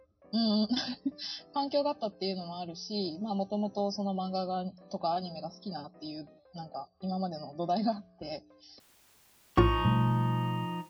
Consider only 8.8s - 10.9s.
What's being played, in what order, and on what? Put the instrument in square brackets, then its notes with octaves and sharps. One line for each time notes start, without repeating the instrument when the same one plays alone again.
[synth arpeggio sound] A#1 A2 F4 [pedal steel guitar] F3 D#4 C#6
[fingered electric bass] B2 G3 A3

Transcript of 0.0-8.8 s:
うん。環境があったっていうのもあるし、まあもともとその漫画がとかアニメが好きなっていう、なんか今までの土台があって、